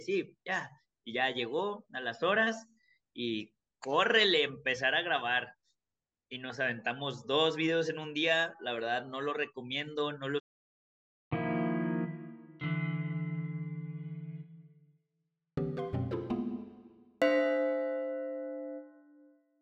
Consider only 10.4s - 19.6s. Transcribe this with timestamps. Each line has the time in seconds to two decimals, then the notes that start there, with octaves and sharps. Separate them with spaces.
11.32 D#3 F3 A#3 E4
12.61 D3 E3
15.57 D3 E3 F#3 B3 C#4 G4
15.77 G4 B4 F5 C6
15.93 F#2 B2 F#3 G#3 C4 C#4
16.11 D4 E4 F4 G#4 A4 C5
16.30 G#3 A#3 B3 E4 F4 G#4
17.22 D4 C5 E5 B6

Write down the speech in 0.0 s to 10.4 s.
Sí, ya. Y ya llegó a las horas y córrele, empezar a grabar. Y nos aventamos dos videos en un día, la verdad no lo recomiendo, no lo